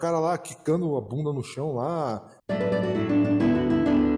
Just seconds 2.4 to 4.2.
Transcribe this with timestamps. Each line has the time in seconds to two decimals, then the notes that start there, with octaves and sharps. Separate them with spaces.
2.49 A2 F#3 A3 D5
2.60 B4
2.72 D5
2.83 F#4
2.94 A2 F#3 A3 E4
3.09 D4
3.24 D4
3.40 D2 D3 B3 E4
3.55 F#4
3.70 E4
3.86 D2 D3 B3 D4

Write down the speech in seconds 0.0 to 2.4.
cara lá quicando a bunda no chão lá,